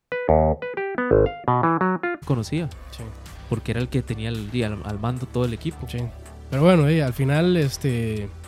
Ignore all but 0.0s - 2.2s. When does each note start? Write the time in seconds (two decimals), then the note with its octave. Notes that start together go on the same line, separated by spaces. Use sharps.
0.12 B4
0.29 D#2
0.62 B4
0.77 G4
0.98 B3
1.11 G#1
1.26 F5
1.48 B2
1.63 E3
1.81 F#3
2.03 F4